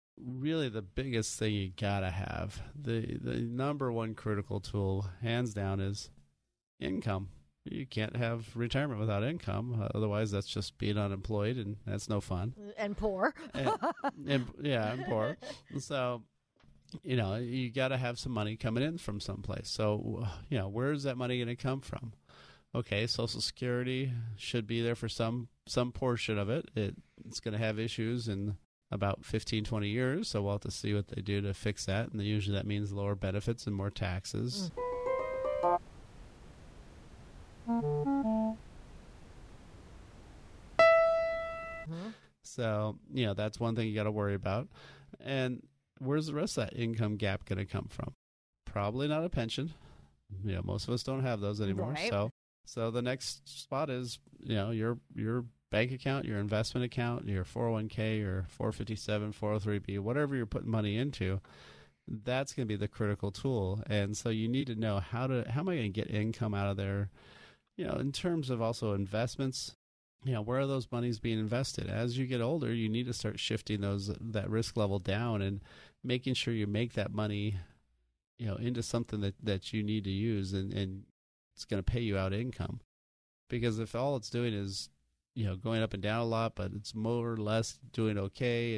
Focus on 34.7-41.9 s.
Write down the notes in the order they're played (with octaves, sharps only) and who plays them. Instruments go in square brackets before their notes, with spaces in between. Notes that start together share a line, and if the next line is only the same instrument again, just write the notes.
[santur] B4
C#6
C5
D#5
D#5
D5
F3
[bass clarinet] A#3
D3
C#4
A3
[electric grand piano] E5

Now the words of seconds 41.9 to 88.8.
Mm-hmm. So, you know, that's one thing you got to worry about. And where's the rest of that income gap going to come from? Probably not a pension. You know, most of us don't have those anymore. Right. So, so the next spot is, you know, your your bank account, your investment account, your 401k, your 457, 403b, whatever you're putting money into. That's going to be the critical tool. And so you need to know how to how am I going to get income out of there? You know, in terms of also investments, you know where are those monies being invested as you get older you need to start shifting those that risk level down and making sure you make that money you know into something that that you need to use and and it's going to pay you out income because if all it's doing is you know going up and down a lot, but it's more or less doing okay